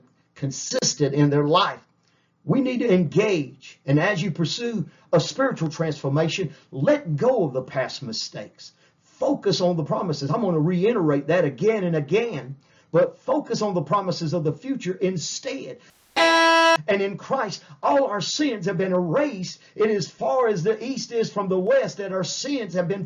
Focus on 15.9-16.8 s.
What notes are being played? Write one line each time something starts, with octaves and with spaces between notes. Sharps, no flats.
E4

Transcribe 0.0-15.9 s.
consistent in their life. We need to engage. And as you pursue a spiritual transformation, let go of the past mistakes. Focus on the promises. I'm going to reiterate that again and again but focus on the promises of the future instead.